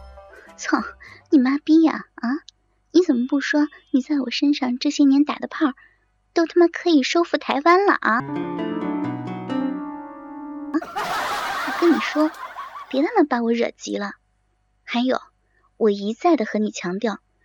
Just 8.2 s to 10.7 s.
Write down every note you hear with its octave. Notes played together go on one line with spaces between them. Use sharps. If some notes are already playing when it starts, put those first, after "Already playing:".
Already playing: C#3
D4
F3
D4
A3 E4
D#4
F#3 D4
D#4
B2
F#3
C4 D4
C#4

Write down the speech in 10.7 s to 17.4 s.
我跟你说，别他妈把我惹急了。还有，我一再的和你强调，